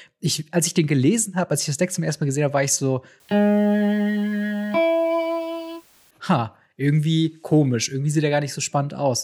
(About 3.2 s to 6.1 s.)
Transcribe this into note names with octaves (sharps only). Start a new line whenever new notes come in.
G#3
E4